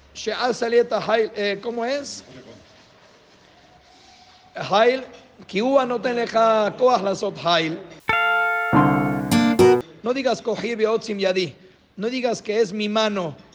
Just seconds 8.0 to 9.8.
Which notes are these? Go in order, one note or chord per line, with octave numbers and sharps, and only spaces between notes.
A4 F5
C2 D3 C6
A#3 D4
B2 F#4 A#4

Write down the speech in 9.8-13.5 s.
No digas Kohir Beotzim Yadi. No digas que es mi mano